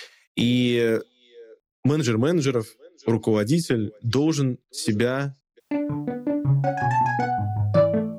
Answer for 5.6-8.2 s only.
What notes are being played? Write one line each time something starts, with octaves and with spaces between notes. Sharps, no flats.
D4
D3
B3
D4
C#3
C#4 F#5
B2 G#5
A5
B2
G#5
B3 F#5
G#2
G#2
E3 D5
A3